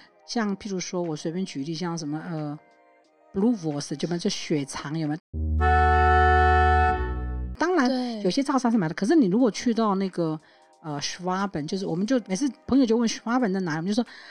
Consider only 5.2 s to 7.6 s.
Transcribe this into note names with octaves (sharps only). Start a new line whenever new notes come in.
D#2
F#4 A4
B1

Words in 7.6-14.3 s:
当然有些超市是买的，可是你如果去到那个。呃，Schwaben 就是，我们就每次朋友就问 Schwaben 在哪里，我们就说